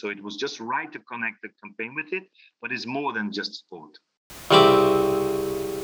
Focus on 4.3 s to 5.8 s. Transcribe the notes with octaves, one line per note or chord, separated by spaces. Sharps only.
C2 C#3 C4 E5 B5 D6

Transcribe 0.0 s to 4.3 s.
So it was just right to connect the campaign with it, but it's more than just sport.